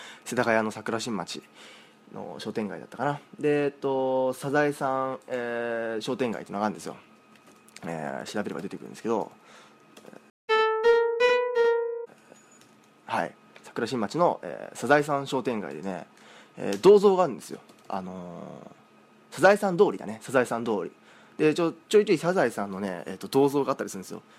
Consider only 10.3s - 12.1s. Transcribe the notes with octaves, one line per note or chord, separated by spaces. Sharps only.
A4
A#4
B4
A#4